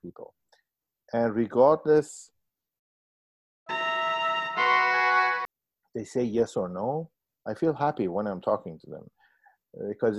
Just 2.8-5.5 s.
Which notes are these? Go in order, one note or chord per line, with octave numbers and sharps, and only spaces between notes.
E5 A#5
F#4 B4 C6
G#5